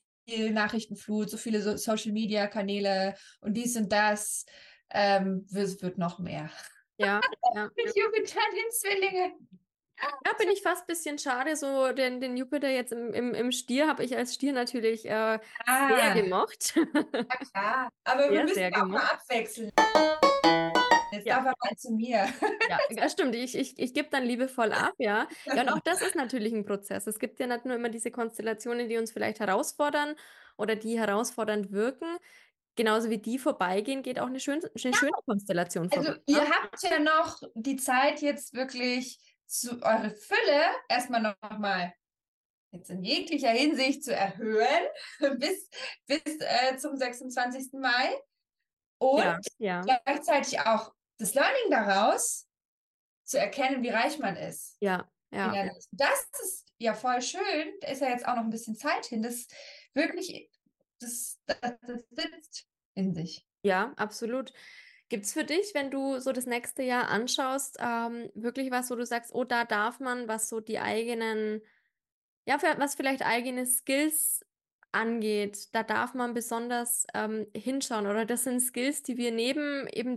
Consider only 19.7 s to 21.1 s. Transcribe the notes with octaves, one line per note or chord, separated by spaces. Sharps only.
A4
D#4
C#5
E3
B4
A#5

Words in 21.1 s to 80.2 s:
Jetzt Ja. darf er mal zu mir. Ja, ja, stimmt. Ich, ich, ich gebe dann liebevoll ab, ja. Ja, und auch das ist natürlich ein Prozess. Es gibt ja nicht nur immer diese Konstellationen, die uns vielleicht herausfordern oder die herausfordernd wirken. Genauso wie die vorbeigehen, geht auch eine, schön, eine schöne Konstellation Also vorbei. ihr ne? habt ja noch die Zeit jetzt wirklich zu eure Fülle erstmal noch mal jetzt in jeglicher Hinsicht zu erhöhen bis, bis äh, zum 26. Mai und Ja, ja, gleichzeitig auch das Learning daraus zu erkennen, wie reich man ist. ja, ja. Das ist ja voll schön. Da ist ja jetzt auch noch ein bisschen Zeit hin. Das wirklich, das, das, das sitzt in sich. Ja, absolut. Gibt's für dich, wenn du so das nächste Jahr anschaust, ähm, wirklich was, wo du sagst, oh, da darf man, was so die eigenen, ja, was vielleicht eigene Skills angeht, da darf man besonders ähm, hinschauen oder das sind Skills, die wir neben eben